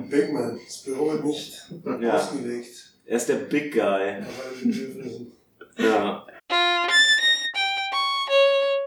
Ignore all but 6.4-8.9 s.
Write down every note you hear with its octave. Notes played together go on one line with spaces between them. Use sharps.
F4
A6
A#6
G5
C#6
C#5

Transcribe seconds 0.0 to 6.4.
Big Man. Das Büro wird nicht Ja. ausgelegt. Er ist der Big Guy. Ja.